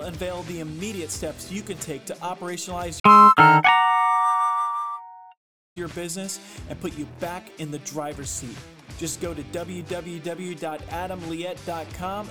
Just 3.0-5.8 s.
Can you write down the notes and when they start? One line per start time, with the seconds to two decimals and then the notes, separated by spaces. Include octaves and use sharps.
3.05 G#3 C6 E6
3.38 D3 D#3 A4 A#5 F6
3.64 F#5 G#5 A#5 D6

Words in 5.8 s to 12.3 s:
your business and put you back in the driver's seat. Just go to www.adamliette.com